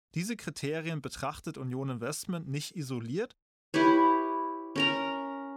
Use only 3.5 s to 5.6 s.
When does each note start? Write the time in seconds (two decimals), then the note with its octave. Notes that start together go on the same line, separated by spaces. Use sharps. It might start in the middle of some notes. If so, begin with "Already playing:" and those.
3.74 E4 G4 B4 C#5
4.76 C#4 A#4 A#5